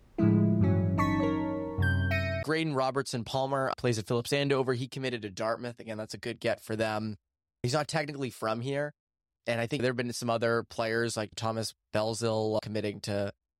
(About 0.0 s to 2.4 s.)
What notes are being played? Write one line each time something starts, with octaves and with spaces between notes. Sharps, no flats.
A2 D3 F3 G#3 E4
G2 E3 F#3 C#4
G1 D#4 A5 C#6 B6
A#4 C#5
F#2 C3 G6
E5 A#6 C#7 D#7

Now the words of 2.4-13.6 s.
Graydon Robertson Palmer plays at Phillips Andover. He committed to Dartmouth. Again, that's a good get for them. He's not technically from here. And I think there have been some other players like Thomas Belzil committing to,